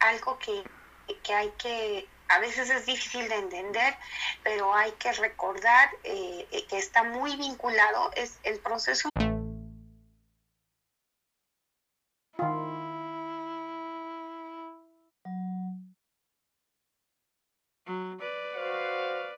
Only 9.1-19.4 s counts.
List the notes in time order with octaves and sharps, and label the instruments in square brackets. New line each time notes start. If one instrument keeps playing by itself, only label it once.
[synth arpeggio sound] A1 A3
[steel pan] D#3 F4 [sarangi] E4
[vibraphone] F#3
[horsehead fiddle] F#3
B4 D5
[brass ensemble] F#4 C5 F5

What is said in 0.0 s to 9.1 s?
algo que, que, hay que, a veces es difícil de entender, pero hay que recordar eh, que está muy vinculado, es el proceso